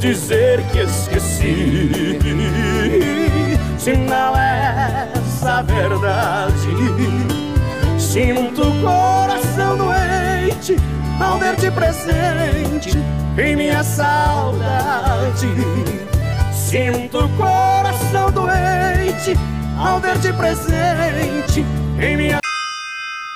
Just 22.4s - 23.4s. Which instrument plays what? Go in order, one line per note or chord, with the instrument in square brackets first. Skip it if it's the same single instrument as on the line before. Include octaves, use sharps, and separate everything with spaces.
[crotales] D#6 E6 G6 C7 D#7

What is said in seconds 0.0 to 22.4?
dizer que esqueci? Se não é essa a verdade, sinto o coração doente ao ver-te presente em minha saudade. Sinto o coração doente ao ver-te presente em minha